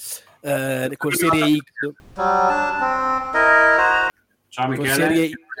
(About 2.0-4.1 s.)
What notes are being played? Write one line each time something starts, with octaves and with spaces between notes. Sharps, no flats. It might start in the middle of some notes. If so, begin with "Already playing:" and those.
F#3 G3
D4 A5
C4
E4 A#4 D#5
F#4 C5 A#5